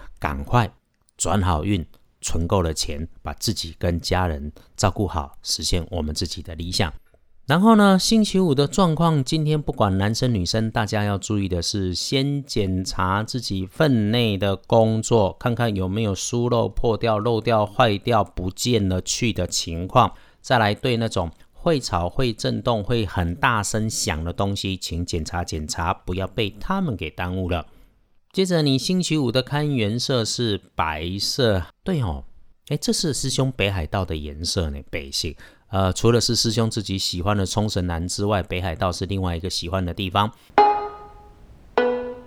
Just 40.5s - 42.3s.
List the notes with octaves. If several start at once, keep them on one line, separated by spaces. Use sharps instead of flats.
G#4
B3